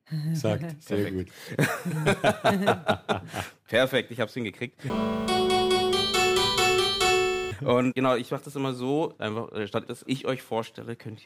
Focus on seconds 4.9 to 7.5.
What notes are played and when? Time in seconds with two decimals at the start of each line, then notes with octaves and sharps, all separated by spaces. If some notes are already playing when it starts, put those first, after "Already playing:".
Already playing: A2 E3 G3
5.28 F#4
5.50 F#4
5.71 F#4
5.93 G4
6.14 F#4 A4
6.36 G4 B4
6.58 F#4 A4
6.78 G4
7.01 F#4 A4